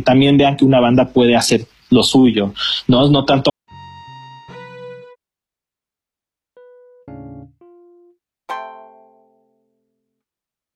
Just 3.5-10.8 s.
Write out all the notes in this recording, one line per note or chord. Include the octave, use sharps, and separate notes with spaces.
F#2 C#3 A#5
C3
C3 F3 F#3 B4
B4
D#2 A2 C#3 C#4 D4 F5
F4
C3 A3 G5 C6